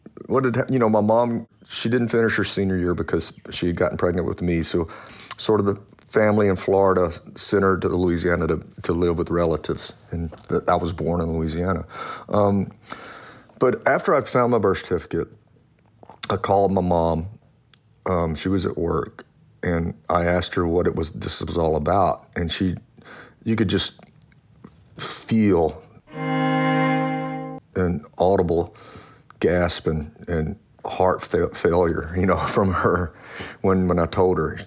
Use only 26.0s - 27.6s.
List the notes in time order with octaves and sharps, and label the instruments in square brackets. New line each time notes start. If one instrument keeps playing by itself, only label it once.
[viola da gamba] D#3 C4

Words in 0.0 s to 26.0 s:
what did you know? My mom she didn't finish her senior year because she had gotten pregnant with me. So, sort of the family in Florida sent her to Louisiana to, to live with relatives, and I was born in Louisiana. Um, but after I found my birth certificate, I called my mom. Um, she was at work, and I asked her what it was. This was all about, and she, you could just feel